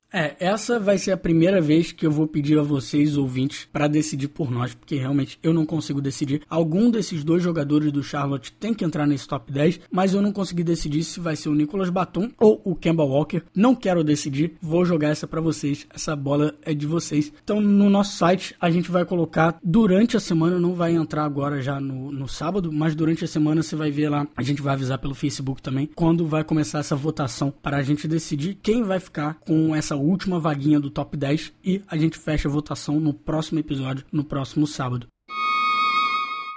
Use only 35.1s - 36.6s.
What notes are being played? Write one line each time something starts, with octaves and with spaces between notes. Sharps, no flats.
C#6 D#6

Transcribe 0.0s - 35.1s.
É, essa vai ser a primeira vez que eu vou pedir a vocês, ouvintes, para decidir por nós, porque realmente eu não consigo decidir. Algum desses dois jogadores do Charlotte tem que entrar nesse top 10, mas eu não consegui decidir se vai ser o Nicolas Batum ou o Kemba Walker. Não quero decidir, vou jogar essa para vocês. Essa bola é de vocês. Então, no nosso site, a gente vai colocar durante a semana, não vai entrar agora já no, no sábado, mas durante a semana você vai ver lá. A gente vai avisar pelo Facebook também quando vai começar essa votação para a gente decidir quem vai ficar com essa última vaguinha do top 10 e a gente fecha a votação no próximo episódio, no próximo sábado.